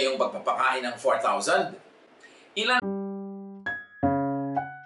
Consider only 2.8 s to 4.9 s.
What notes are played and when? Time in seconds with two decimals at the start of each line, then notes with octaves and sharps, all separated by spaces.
2.82 G3
3.66 G#6
4.03 C#3
4.56 F#5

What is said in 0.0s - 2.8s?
yung pagpapakain ng 4,000 Ilan